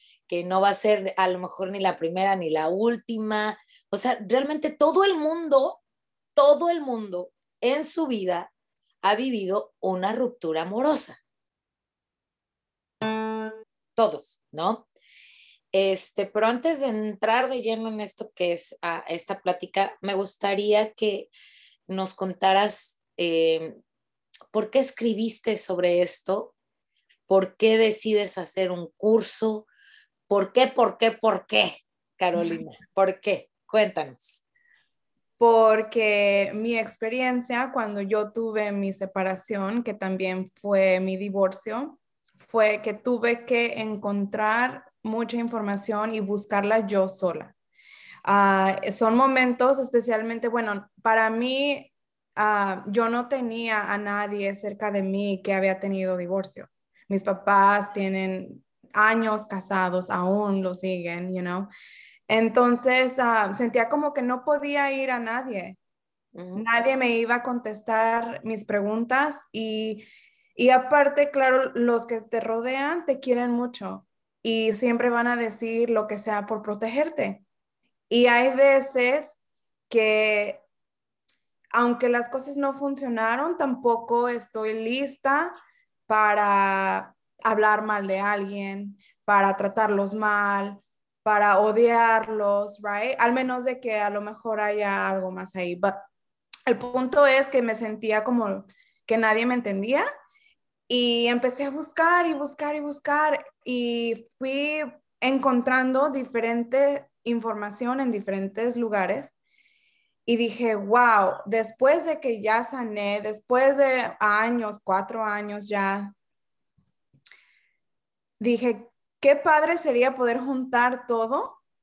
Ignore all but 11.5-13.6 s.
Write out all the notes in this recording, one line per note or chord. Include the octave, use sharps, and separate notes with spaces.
A3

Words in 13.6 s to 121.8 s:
Todos, ¿no? Este, pero antes de entrar de lleno en esto que es ah, esta plática, me gustaría que nos contaras eh, por qué escribiste sobre esto, por qué decides hacer un curso, por qué, por qué, por qué, Carolina, por qué. Cuéntanos. Porque mi experiencia cuando yo tuve mi separación, que también fue mi divorcio, fue que tuve que encontrar mucha información y buscarla yo sola. Ah, son momentos especialmente, bueno, para mí, ah, yo no tenía a nadie cerca de mí que había tenido divorcio. Mis papás tienen años casados, aún lo siguen, you know. Entonces ah, sentía como que no podía ir a nadie. Nadie me iba a contestar mis preguntas y, y aparte, claro, los que te rodean te quieren mucho y siempre van a decir lo que sea por protegerte. Y hay veces que, aunque las cosas no funcionaron, tampoco estoy lista para hablar mal de alguien, para tratarlos mal, para odiarlos, right? Al menos de que a lo mejor haya algo más ahí. But el punto es que me sentía como que nadie me entendía y empecé a buscar y buscar y buscar y fui encontrando diferente información en diferentes lugares y dije, wow, después de que ya sané, después de años, cuatro años ya, dije, qué padre sería poder juntar todo